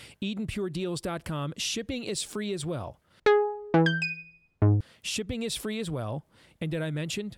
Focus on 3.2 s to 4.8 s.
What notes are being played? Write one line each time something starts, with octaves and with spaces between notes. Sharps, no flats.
G#4
E3
G6
D#7
G#2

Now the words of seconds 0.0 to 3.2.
EdenPureDeals.com. Shipping is free as well.